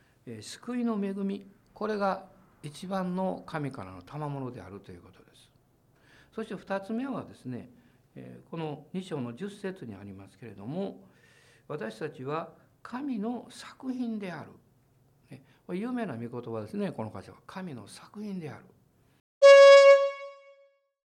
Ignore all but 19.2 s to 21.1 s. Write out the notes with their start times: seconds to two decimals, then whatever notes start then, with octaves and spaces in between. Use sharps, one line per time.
19.42 C#5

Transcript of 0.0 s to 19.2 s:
救いの恵みこれが一番の神からの賜物であるということです。そして2つ目はですね この2章の10節にありますけれども 私たちは神の作品である。有名な御言葉ですねこの箇所は神の作品である。